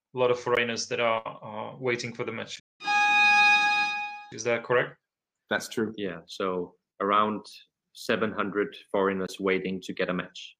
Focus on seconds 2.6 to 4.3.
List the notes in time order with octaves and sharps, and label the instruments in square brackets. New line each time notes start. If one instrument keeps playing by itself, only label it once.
[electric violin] G#5 D#6